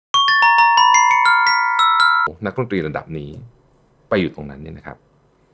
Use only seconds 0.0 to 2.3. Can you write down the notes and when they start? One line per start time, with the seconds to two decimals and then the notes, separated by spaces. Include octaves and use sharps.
0.14 C#6
0.28 A6
0.42 A#5
0.58 A#5
0.77 B5
0.94 C7
1.11 C#7
1.25 F6
1.47 B6
1.79 E6
2.00 F6